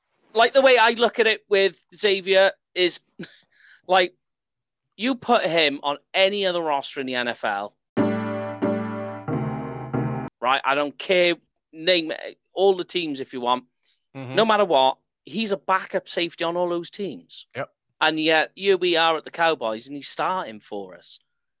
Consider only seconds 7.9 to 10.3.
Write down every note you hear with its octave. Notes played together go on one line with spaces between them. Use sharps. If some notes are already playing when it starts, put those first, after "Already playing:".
A2 G3 D4
A2 G3 D4
D2 C3 D#3
D2 C3 D#3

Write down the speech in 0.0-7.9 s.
like the way I look at it with Xavier is like you put him on any other roster in the NFL,